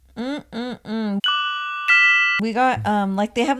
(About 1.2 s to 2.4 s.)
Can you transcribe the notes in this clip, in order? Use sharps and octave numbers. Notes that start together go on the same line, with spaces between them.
D6 F#6 F#7
F6 B6 E7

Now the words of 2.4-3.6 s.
We got um like they have